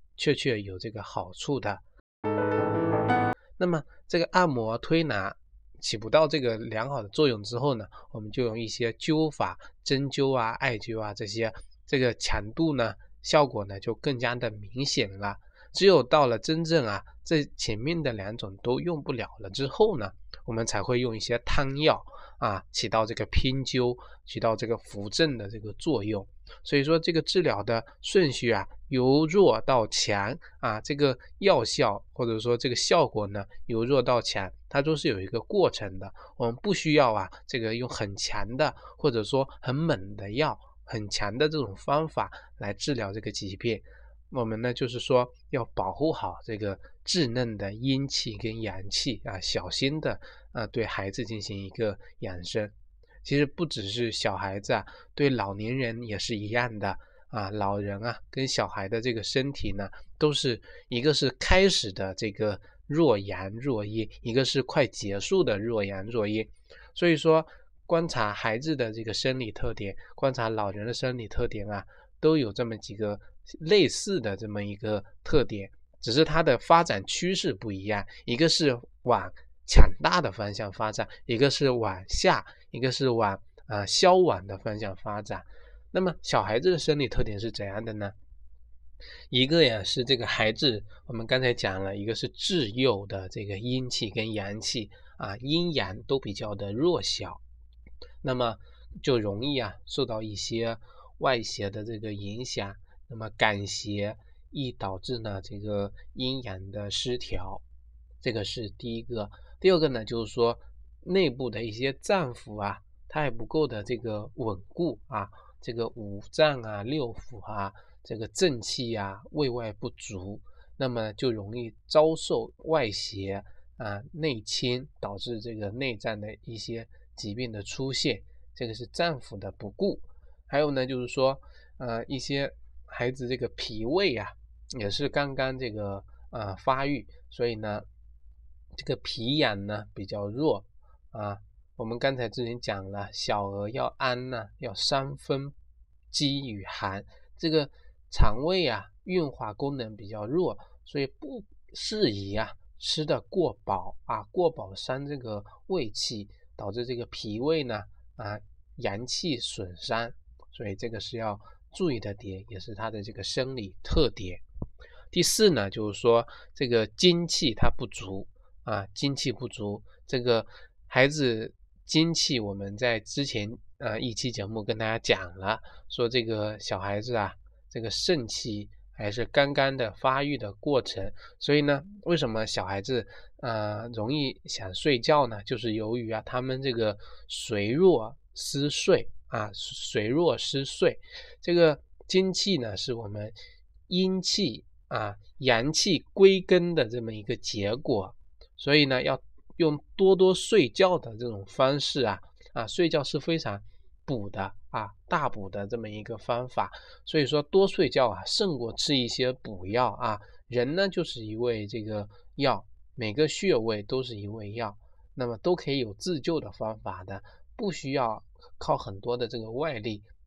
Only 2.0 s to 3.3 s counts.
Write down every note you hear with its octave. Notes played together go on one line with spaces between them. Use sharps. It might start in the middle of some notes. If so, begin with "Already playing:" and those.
G#2 A4
G#2 B4
A4
A1
E3
A1 A4
B3 F#5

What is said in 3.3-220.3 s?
那么这个按摩推拿起不到这个良好的作用之后呢，我们就用一些灸法、针灸啊、艾灸啊这些。这个强度呢，效果呢就更加的明显了。只有到了真正啊，这前面的两种都用不了了之后呢，我们才会用一些汤药啊，起到这个偏灸、起到这个扶正的这个作用。所以说，这个治疗的顺序啊，由弱到强啊，这个药效或者说这个效果呢，由弱到强，它都是有一个过程的。我们不需要啊，这个用很强的或者说很猛的药。很强的这种方法来治疗这个疾病，我们呢就是说要保护好这个稚嫩的阴气跟阳气啊，小心的啊对孩子进行一个养生。其实不只是小孩子啊，对老年人也是一样的啊。老人啊跟小孩的这个身体呢，都是一个是开始的这个弱阳弱阴，一个是快结束的弱阳弱阴，所以说。观察孩子的这个生理特点，观察老人的生理特点啊，都有这么几个类似的这么一个特点，只是它的发展趋势不一样，一个是往强大的方向发展，一个是往下，一个是往啊消亡的方向发展。那么小孩子的生理特点是怎样的呢？一个呀是这个孩子，我们刚才讲了一个是稚幼的这个阴气跟阳气啊，阴阳都比较的弱小。那么就容易啊受到一些外邪的这个影响，那么感邪易导致呢这个阴阳的失调，这个是第一个。第二个呢就是说内部的一些脏腑啊，它还不够的这个稳固啊，这个五脏啊六腑啊这个正气啊胃外不足，那么就容易遭受外邪啊内侵，导致这个内脏的一些。疾病的出现，这个是脏腑的不顾，还有呢，就是说，呃，一些孩子这个脾胃啊，也是刚刚这个呃发育，所以呢，这个脾阳呢比较弱啊。我们刚才之前讲了，小儿要安呢，要三分饥与寒，这个肠胃啊运化功能比较弱，所以不适宜啊吃的过饱啊，过饱伤这个胃气。导致这个脾胃呢啊阳气损伤，所以这个是要注意的点，也是它的这个生理特点。第四呢，就是说这个精气它不足啊，精气不足，这个孩子精气，我们在之前呃一期节目跟大家讲了，说这个小孩子啊，这个肾气还是刚刚的发育的过程。所以呢，为什么小孩子啊容易想睡觉呢？就是由于啊他们这个髓弱失睡啊，髓弱失睡。这个精气呢是我们阴气啊阳气归根的这么一个结果。所以呢，要用多多睡觉的这种方式啊啊，睡觉是非常补的啊，大补的这么一个方法。所以说多睡觉啊，胜过吃一些补药啊。人呢就是一味这个药，每个穴位都是一味药，那么都可以有自救的方法的，不需要靠很多的这个外力